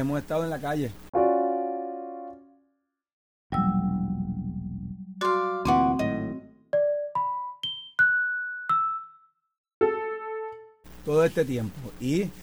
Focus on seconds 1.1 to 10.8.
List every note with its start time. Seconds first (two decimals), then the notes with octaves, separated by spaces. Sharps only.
1.13 C#4 F4 F#4 D5
3.52 E1 A#1 F#3 G3 E6
5.21 F#4 D5 F5 C6
5.65 D2 A#2 E3 C4 F#5 C#6 D6
5.99 G#1 A2 F#3 D#5
6.73 D5
7.15 B5
7.63 G7
7.99 F#6
8.69 E6
9.81 A4